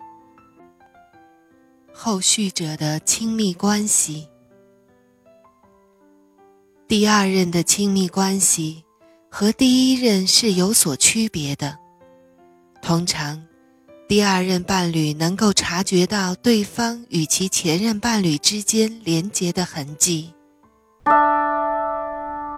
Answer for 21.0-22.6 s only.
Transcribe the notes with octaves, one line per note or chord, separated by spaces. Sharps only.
D4 E5